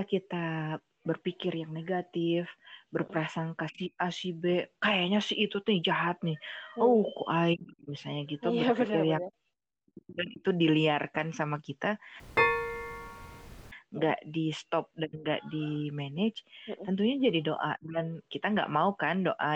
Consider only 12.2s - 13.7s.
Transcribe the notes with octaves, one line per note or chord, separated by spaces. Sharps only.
A#4 C#6 A6 C7 D#7